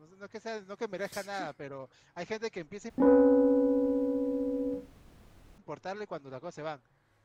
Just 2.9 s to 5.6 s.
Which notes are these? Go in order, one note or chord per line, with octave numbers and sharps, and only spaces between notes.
C4 C#4 B4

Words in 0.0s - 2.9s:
No, sé, no que sea, no que merezca nada, pero hay gente que empieza a